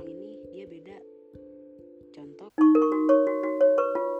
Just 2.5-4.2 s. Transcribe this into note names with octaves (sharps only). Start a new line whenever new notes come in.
D#4 C#6
A#4
C#6
F#4
C#5 C#6
F#4
F#4
C#5
B4 C#6
F4